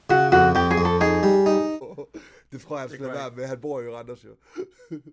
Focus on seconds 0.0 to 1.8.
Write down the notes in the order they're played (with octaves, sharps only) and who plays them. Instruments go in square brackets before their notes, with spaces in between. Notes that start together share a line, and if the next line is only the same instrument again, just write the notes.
[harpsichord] C#3 [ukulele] F#4
[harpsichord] F2 [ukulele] F#4
[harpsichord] F2 [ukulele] G4
[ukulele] G#4
[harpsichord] F2
[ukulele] A4
[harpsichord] D#4 [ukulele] G#4
[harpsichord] G3
D#4